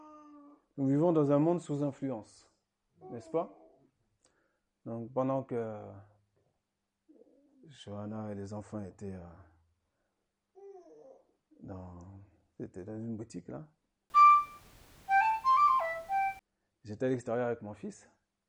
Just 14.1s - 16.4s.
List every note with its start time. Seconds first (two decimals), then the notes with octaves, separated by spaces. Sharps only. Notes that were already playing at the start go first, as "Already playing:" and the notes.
14.14 D6
15.09 G5
15.21 A5
15.44 C6
15.57 D6
15.68 C6
15.80 E5
16.09 G5